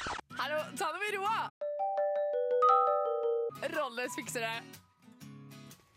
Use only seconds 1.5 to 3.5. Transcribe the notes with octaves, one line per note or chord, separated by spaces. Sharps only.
D5
G5
D5
D5
B4
B4
D#6
G5 E6
D5
A#4
A#4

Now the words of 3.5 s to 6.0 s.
Rolles fikser det.